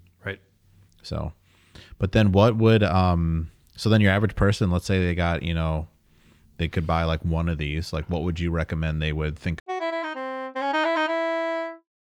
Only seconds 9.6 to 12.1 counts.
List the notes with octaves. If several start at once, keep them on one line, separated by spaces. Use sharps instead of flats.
F#4
E4
E4
D#4
C4
C4
C#4
D#4
E4
D#4
E4